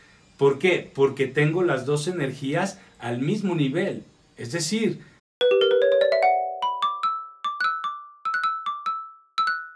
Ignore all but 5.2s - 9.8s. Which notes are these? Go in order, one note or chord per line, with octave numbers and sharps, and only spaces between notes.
B4
G4
A#4
B4
C#5
C#5
D5
E5
F#5
B5
D6
E6
D6
F#6
E6
D6
E6
F#6
E6
D6
E6
E6
F#6